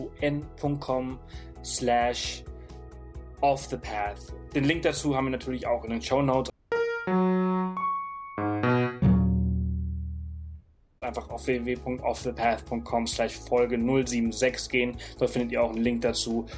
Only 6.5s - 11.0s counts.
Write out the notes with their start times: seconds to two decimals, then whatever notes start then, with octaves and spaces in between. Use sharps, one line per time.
6.72 A#4
7.07 F#3
7.77 C#6
8.38 G#2
8.63 B2
9.02 D#2 A#2 C#3 F#3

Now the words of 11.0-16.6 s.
Einfach auf www.offthepath.com slash Folge 076 gehen. Dort findet ihr auch einen Link dazu.